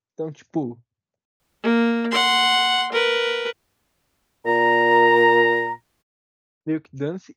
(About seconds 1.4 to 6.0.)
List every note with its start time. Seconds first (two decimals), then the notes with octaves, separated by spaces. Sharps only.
1.63 A#3
2.11 F#5 C6
2.92 A#4 B4
4.46 A#2 A#5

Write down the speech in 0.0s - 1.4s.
Então, tipo,